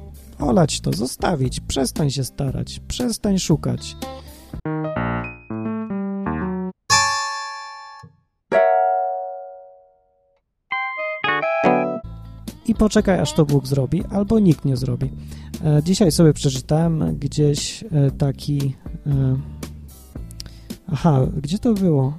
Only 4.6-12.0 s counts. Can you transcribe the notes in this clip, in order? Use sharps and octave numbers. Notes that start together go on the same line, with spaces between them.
D#3
D#5
A#1
D#7
A2
A3
G3
D#2
F#3
C#5 G#5 A5 D6
A#4 C#5 E5 F#5
G5 C6
D#5
D3 F#4 G#4
E5 G5 G#5
D3 F#3 B3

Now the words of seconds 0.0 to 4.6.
Olać to, zostawić, przestań się starać, przestań szukać